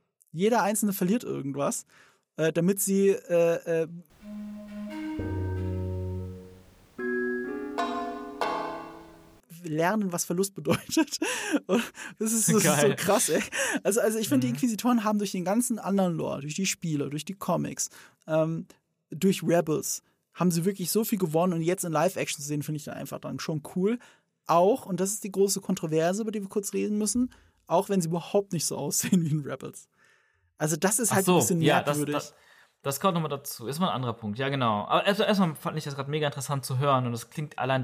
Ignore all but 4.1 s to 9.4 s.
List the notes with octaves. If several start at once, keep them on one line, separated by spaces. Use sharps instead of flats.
G#3
G#3
D#4
F#2
F#3
B3 F#4 G#6
C4 D4 G#4
B3 F4
E3 G#3 A3